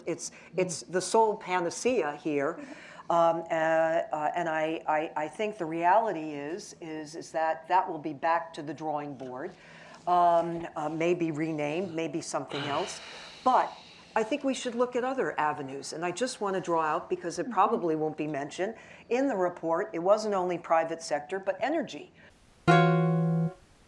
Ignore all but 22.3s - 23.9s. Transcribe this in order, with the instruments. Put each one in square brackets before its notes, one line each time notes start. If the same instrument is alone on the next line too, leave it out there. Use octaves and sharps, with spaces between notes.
[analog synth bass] E3 [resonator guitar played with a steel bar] F4 F#4 C#5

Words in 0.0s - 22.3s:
It's, it's the sole panacea here. Um, uh, uh, and I, I, I, think the reality is, is, is that that will be back to the drawing board, um, uh, maybe renamed, maybe something else. But I think we should look at other avenues. And I just want to draw out, because it mm-hmm. probably won't be mentioned, in the report, it wasn't only private sector, but energy